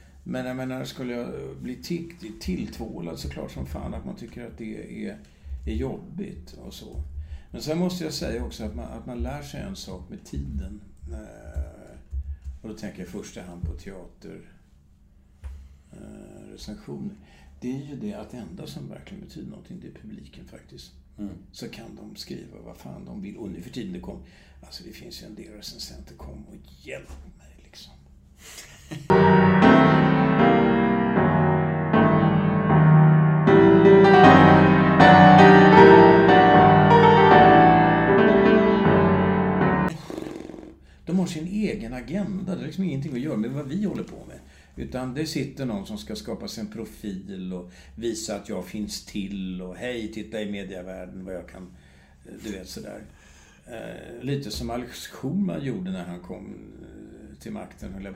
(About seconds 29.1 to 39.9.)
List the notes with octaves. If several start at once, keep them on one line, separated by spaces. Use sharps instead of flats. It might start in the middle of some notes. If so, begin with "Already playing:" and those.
Already playing: G1 F#2 D#3 F#3 G4 A#4
C2 C3 D#3 F#3 A3 C4
C2 C3 G3 A#3
F#2 D#3 F#3
A1 G2 D#3 A3
D#2 D#3 F#3
A1 A2 F#3 G3
G3
G4
F#4
F#1 F#2 D#3 G3 C4 D#4
G1 F#2 D#3 F#3 D4 F#4
D#4 G4
A4
A#1 A2 G3 G4 A#4
D4 F#4
G1 G2 D#3 G3
A#4
A4
G4
A1 A2 G3 D4 F#4
C2 C3 G3
A3
G3
A3
F#1 F#2 D3 G3
D2 D3 F#3